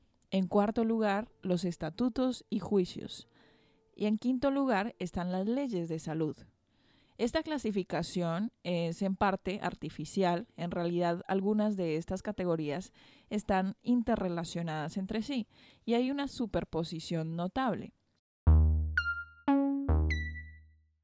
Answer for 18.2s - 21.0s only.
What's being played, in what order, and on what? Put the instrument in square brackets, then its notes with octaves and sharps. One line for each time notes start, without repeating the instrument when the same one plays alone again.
[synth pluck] D#2
F6
C#4
D#2
B6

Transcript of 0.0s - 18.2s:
En cuarto lugar, los estatutos y juicios. Y en quinto lugar están las leyes de salud. Esta clasificación es en parte artificial, en realidad algunas de estas categorías están interrelacionadas entre sí y hay una superposición notable.